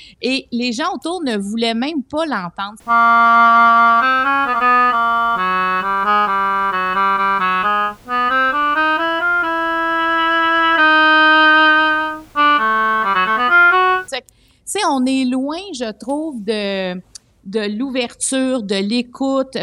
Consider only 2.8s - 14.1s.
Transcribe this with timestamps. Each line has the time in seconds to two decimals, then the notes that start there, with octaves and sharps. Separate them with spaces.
2.89 A#3
4.01 C4
4.24 C#4
4.46 B3
4.54 A#3
4.61 B3
4.92 A#3
5.37 F#3
5.82 G3
6.05 G#3
6.27 G3
6.72 F#3
6.95 G3
7.18 G3
7.40 F#3
7.63 G#3
8.08 B3
8.30 C4
8.53 D4
8.75 D#4
8.98 E4
9.20 F4
9.43 E4
10.78 D#4
12.36 D4
12.59 A3
13.04 G3
13.15 F#3
13.26 A3
13.38 B3
13.49 F4
13.72 F#4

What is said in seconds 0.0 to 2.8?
Et les gens autour ne voulaient même pas l'entendre.